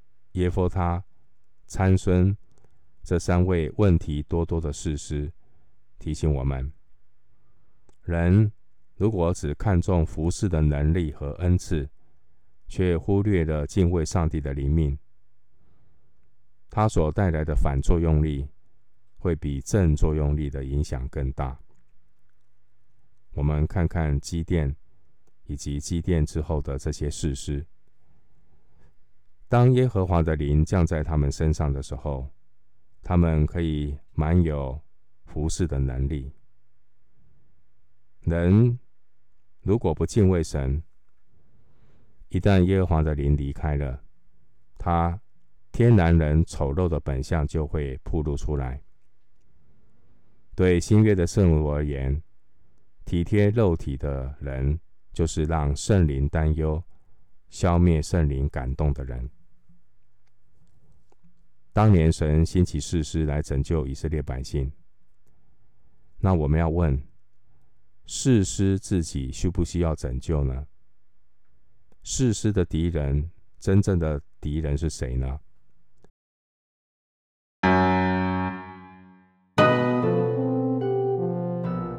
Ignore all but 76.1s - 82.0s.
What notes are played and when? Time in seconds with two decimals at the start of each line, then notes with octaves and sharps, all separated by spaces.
77.63 F#2
79.58 B2 G3 B4 D#5 E5 D#6
80.02 B2 F3 C#4 A4
80.36 C4
80.81 G4 F#5
81.18 F3
81.64 A#1 B3 E6